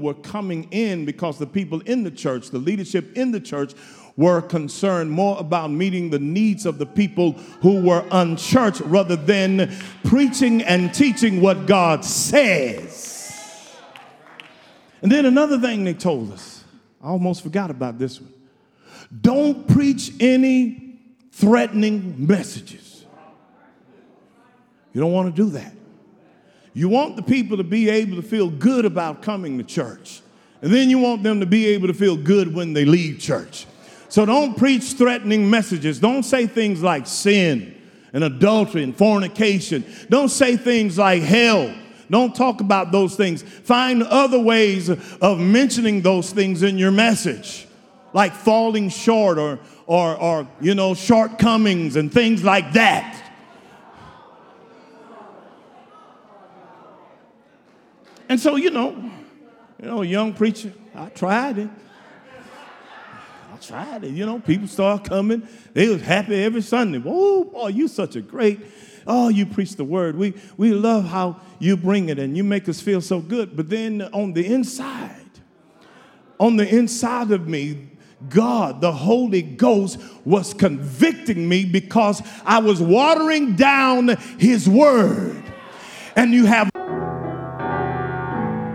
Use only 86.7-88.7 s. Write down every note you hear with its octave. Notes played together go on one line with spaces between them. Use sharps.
F#4
E2 C3 E3 E4
E4
E2 C3 E3 F#4
G4
F#4
A2 E3